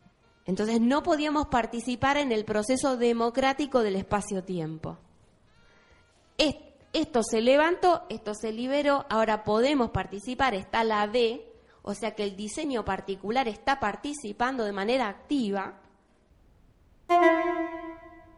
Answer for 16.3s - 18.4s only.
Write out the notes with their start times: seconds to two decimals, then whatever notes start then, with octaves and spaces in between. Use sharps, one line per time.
17.10 F4
17.22 E4